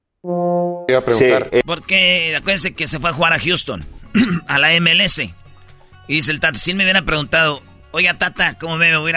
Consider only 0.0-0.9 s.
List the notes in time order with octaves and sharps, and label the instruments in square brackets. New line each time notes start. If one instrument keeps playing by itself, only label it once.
[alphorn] F3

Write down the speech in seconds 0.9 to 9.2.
iba a preguntar. Porque acuérdense que se fue a jugar a Houston, a la MLS. Y dice el Tata, si él me hubiera preguntado, Oiga, Tata, ¿cómo me voy a ir